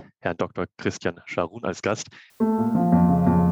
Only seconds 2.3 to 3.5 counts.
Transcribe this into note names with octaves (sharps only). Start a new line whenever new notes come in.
A3
A#2
F3
F2
C#3
F2